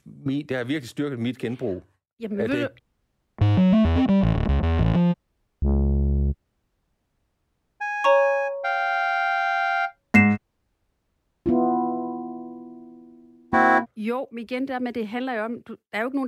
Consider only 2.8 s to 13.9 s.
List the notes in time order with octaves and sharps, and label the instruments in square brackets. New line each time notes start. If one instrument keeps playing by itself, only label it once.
[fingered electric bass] G#2
F#3
A3
E2
C4
G3
A1
D1
C#2
E2
A1
F3
[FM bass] C#2
[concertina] G#5
[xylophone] C#5 A#5 C#6
[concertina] F5 G5
[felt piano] G#2 [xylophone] A#6 C7 E7
[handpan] B3 E4 F4
[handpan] A#3 [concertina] C4 E4 F#4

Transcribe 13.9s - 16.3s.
jo, men igen der med, det handler jo om, du, der er jo ikke nogen,